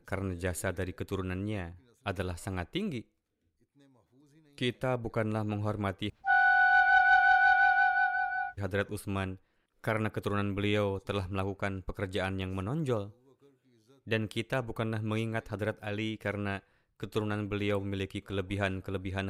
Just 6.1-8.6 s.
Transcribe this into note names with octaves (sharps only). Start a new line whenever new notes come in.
F#5 G5 F#6